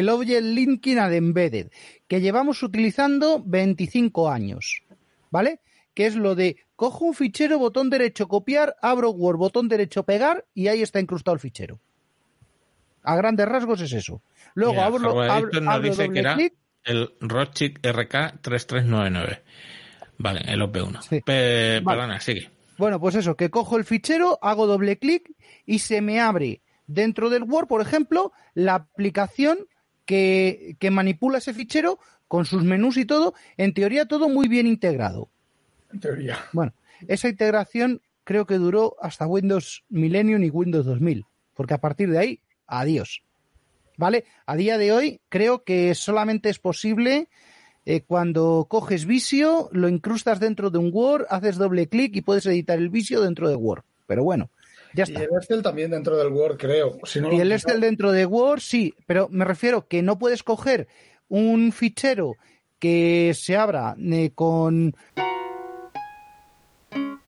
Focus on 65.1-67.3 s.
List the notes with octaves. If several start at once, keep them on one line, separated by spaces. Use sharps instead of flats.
F4 F#4 B4 F#5 A#5
G#5
G#3 C#4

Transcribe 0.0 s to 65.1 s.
El Object Linking and Embedded, que llevamos utilizando 25 años, ¿vale? Que es lo de cojo un fichero, botón derecho copiar, abro Word, botón derecho pegar y ahí está incrustado el fichero. A grandes rasgos es eso. Luego Mira, abro, abro, Editor nos abro dice que era clic, el Rockchip RK3399. Vale, el OP1. Sí. Pe- Vale. Perdona, sigue. Bueno, pues eso, que cojo el fichero, hago doble clic y se me abre dentro del Word, por ejemplo, la aplicación que, que manipula ese fichero con sus menús y todo, en teoría todo muy bien integrado. En teoría. Bueno, esa integración creo que duró hasta Windows Millennium y Windows 2000, porque a partir de ahí, adiós. ¿Vale? A día de hoy creo que solamente es posible eh, cuando coges Visio, lo incrustas dentro de un Word, haces doble clic y puedes editar el Visio dentro de Word. Pero bueno, ya Y está. el Excel también dentro del Word, creo. Si no lo Y el Excel dentro de Word, sí, pero me refiero que no puedes coger un fichero que se abra eh, con,